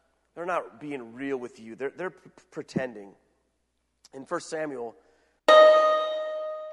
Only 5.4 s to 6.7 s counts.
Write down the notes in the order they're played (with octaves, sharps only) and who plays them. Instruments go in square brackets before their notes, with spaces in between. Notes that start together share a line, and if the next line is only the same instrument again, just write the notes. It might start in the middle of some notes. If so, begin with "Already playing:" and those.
[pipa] D#5